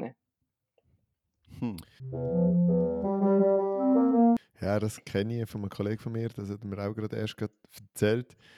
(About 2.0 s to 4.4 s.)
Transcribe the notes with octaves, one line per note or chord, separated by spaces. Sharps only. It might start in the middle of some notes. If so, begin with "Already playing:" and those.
Already playing: C3
E2
F3
F3
E2
G3
G3
G3
G3
G3
C4
A#3
A#3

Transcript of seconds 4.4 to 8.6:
Ja, das kenne ich von einem Kollegen von mir, das hat mir auch gerade erst erzählt.